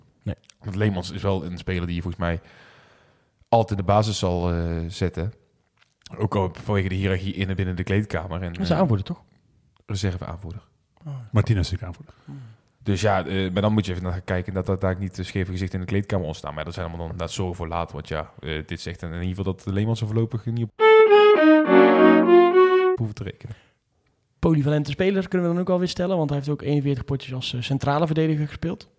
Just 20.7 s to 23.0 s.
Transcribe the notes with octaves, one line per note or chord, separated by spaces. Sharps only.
A4
G#4
D#4
F#3 A#3 C#4 D4
D#4
F4
F#4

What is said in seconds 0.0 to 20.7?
Nee. Want Leemans is wel een speler die je volgens mij altijd in de basis zal eh, zetten. Ook al vanwege de hiërarchie in en binnen de kleedkamer. En, Dat is eh, aanvoerder, toch? reserve aanvoerder. Martinez is natuurlijk aanvoerder. Dus ja, eh, maar dan moet je even naar gaan kijken dat dat daar niet een scheve gezicht in de kleedkamer ontstaan. Maar dat zijn allemaal dan dat zorgen voor later. Want ja, eh, dit zegt in ieder geval dat de Leemans er voorlopig niet op